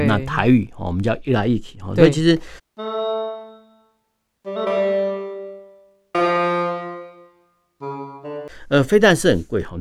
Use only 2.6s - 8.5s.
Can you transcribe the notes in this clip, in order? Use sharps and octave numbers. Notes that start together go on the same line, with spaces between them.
A3
G3
A3
G3
F3
C#3
D3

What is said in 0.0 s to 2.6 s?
那台语哦，我们叫一来一体哈，所以其实